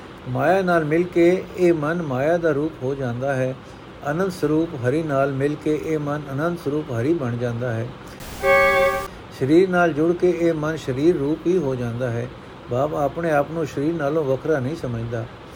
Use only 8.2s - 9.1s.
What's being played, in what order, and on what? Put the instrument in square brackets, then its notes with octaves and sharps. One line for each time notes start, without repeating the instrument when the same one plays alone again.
[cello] G4 C#5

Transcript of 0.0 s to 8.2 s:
ਮਾਇਆ ਨਾਲ ਮਿਲ ਕੇ ਇਹ ਮਨ ਮਾਇਆ ਦਾ ਰੂਪ ਹੋ ਜਾਂਦਾ ਹੈ। ਅਨੰਦ ਸਰੂਪ ਹਰੀ ਨਾਲ ਮਿਲ ਕੇ ਇਹ ਮਨ ਅਨੰਦ ਸਰੂਪ ਹਰੀ ਬਣ ਜਾਂਦਾ ਹੈ।